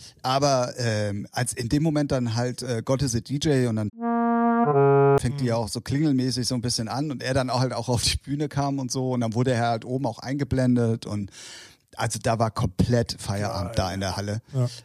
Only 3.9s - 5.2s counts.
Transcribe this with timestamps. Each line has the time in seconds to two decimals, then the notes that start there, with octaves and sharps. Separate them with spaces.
3.96 A#3
4.66 D3
4.73 C#3